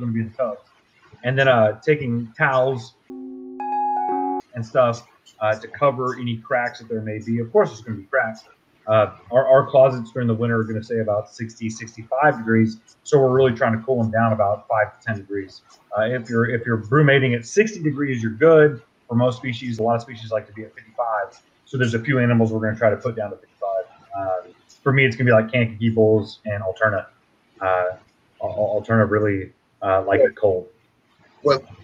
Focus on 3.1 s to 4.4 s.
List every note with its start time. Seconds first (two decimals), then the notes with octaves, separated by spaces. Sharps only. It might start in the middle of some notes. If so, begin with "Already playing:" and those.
Already playing: C4 F#4
3.60 G#5
3.72 G#5
3.97 F#5
4.08 C#4 F#4 G#5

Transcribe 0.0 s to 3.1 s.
going to be in the tubs, and then uh, taking towels